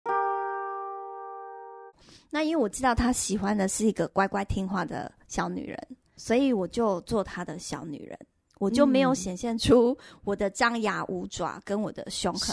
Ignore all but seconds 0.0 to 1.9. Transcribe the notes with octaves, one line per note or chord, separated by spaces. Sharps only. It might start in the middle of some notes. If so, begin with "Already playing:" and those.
G4 A#4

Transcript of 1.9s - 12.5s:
嗯、那因为我知道他喜欢的是一个乖乖听话的小女人，所以我就做他的小女人。我就没有显现出 我的张牙舞爪跟我的凶狠。